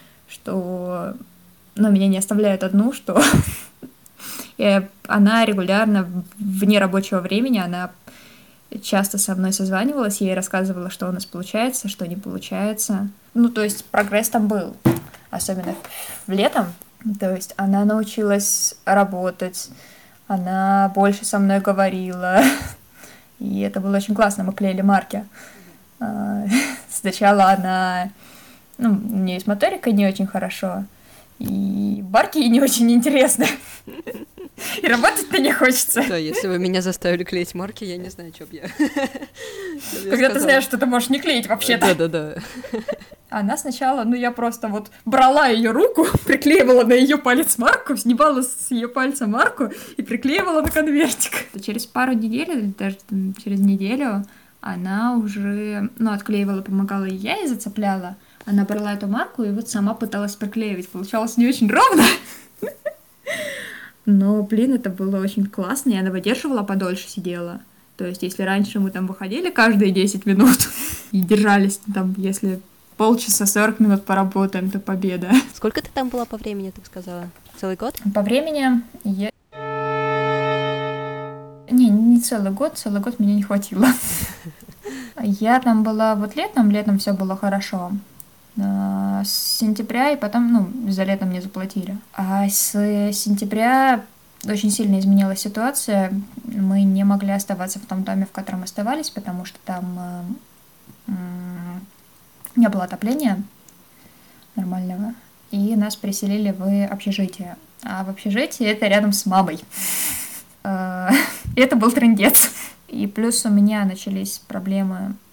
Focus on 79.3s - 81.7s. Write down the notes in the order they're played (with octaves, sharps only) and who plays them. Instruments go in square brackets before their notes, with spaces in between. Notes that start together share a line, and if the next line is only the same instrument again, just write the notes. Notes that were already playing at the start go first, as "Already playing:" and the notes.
[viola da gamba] C#3 A4 D#5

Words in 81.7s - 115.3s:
Не, не целый год, целый год меня не хватило. Я там была вот летом, летом все было хорошо. А, с сентября и потом, ну, за летом мне заплатили. А с сентября очень сильно изменилась ситуация. Мы не могли оставаться в том доме, в котором оставались, потому что там э, не было отопления нормального. И нас переселили в общежитие. А в общежитии это рядом с мамой. Э, это был трендец. И плюс у меня начались проблемы,